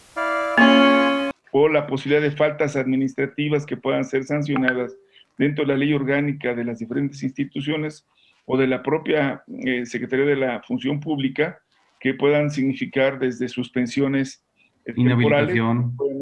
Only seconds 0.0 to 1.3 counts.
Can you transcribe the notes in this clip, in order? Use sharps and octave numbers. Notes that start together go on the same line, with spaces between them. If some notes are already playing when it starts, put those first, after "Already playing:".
E4 D5 F5
A#3 C#4 F4 G#4 C#6